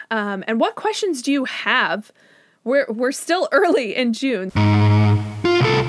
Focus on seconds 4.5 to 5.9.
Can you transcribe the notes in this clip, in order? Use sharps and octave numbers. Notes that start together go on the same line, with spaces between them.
G#2
F4
C2 A4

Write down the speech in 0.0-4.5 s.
Um, and what questions do you have we're we're still early in June.